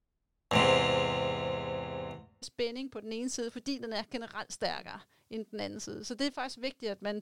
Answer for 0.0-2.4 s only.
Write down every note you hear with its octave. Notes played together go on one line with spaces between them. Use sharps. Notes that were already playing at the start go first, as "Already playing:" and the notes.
E2 G#2 C3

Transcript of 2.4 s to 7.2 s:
spænding på den ene side, fordi den er generelt stærkere end den anden side. Så det er faktisk vigtigt, at man